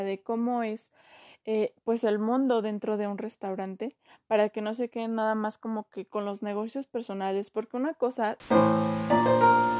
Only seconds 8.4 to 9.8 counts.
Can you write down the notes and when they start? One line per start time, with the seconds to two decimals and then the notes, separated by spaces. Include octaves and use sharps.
8.50 A2 E3 C5
9.10 A#2 D5
9.26 C5
9.41 A#4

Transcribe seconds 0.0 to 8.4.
de cómo es eh, pues el mundo dentro de un restaurante para que no se queden nada más como que con los negocios personales porque una cosa